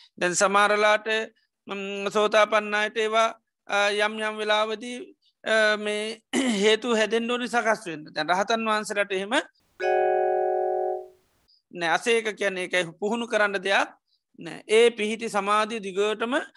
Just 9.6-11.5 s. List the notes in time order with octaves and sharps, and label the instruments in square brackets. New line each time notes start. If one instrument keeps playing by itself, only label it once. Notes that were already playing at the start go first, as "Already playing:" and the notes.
[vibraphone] F#4 G#4 C#5 D#5 F#5 G5